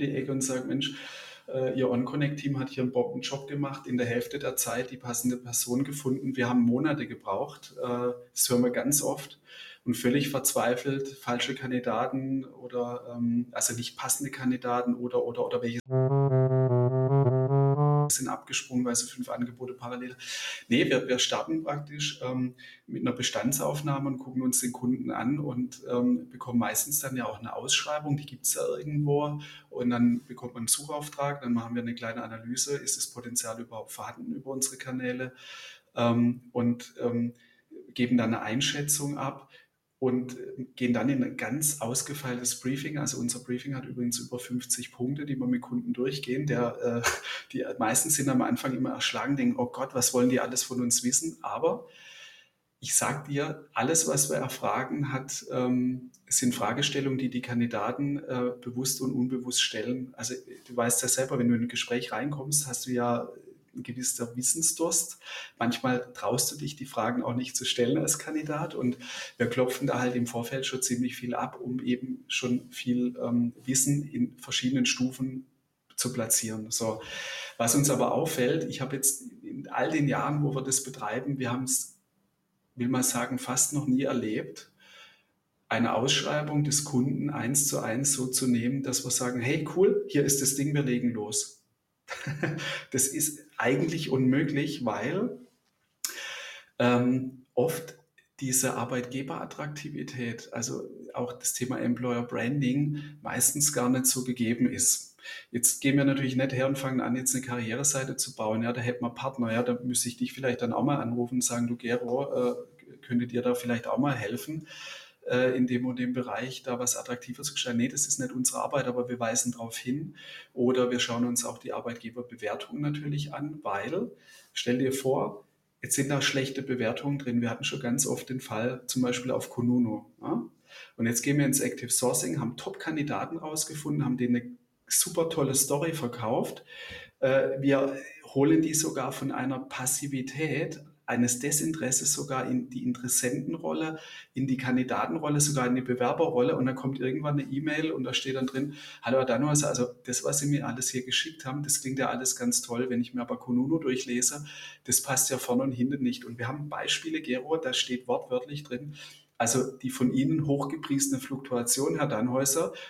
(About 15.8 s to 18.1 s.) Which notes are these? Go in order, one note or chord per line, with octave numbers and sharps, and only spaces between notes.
C3
C#3
C3
C3
B2
C3
C#3
B2
C3
C#3
D3